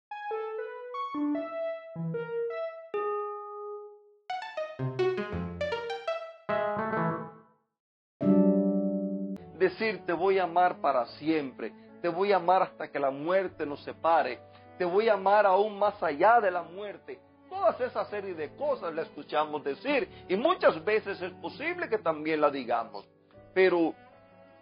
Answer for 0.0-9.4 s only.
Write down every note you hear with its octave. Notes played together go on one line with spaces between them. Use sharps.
G#5
A4
B4
C#6
D4
E5
E3
A#4
E5
G#4
F#5
A5
D#5
C3
F#4
G#3
F2
D5
A#4
G5
E5
G#3 E5
A3
E3 A3
F#3 G3 D4 D5 E5